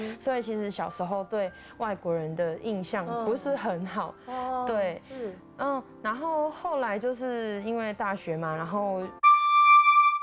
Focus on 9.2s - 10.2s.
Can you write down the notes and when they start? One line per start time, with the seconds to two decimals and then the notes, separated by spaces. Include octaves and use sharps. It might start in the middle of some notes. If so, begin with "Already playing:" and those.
9.23 D6